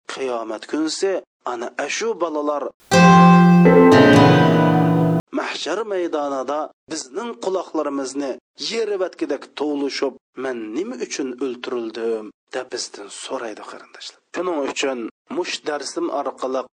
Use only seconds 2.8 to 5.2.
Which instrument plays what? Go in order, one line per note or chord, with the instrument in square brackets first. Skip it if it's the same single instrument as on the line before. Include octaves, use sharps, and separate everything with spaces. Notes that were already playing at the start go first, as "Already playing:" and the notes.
[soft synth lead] F3 [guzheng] G4 C5
[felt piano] C4 A4 B6
[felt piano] A#1 [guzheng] C#3 G#3 [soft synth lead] G6
[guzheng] A#2 B3 [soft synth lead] E3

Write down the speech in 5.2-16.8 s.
mahshar maydonida bizning quloqlarimizni yerivatkidek to'lishib man nima uchun o'ltirildim deb bizdan so'raydi qarindoshlar. Shuning uchun mush darsim orqali